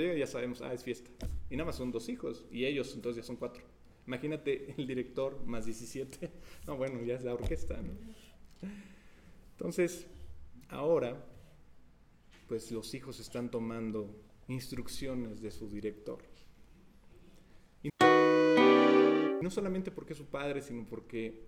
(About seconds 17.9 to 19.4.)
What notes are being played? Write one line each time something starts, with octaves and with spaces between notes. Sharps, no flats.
D#3 F#4 B4
B3 C#4 G4 D5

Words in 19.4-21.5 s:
no solamente porque es su padre, sino porque